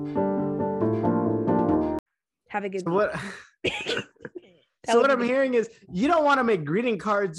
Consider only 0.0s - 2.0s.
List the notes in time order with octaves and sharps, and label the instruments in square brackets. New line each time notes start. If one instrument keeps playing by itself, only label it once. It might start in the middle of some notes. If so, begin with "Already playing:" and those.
Already playing: [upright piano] D3 [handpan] G4
[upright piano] G3 D4
D3
G3 D4
[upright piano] A2 [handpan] F4
[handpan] G4
[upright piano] F3 A#3 D4 [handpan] F4
[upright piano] A2
[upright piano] F3 A#3 D4 [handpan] G4
[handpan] F4
[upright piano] D#2 [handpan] D#4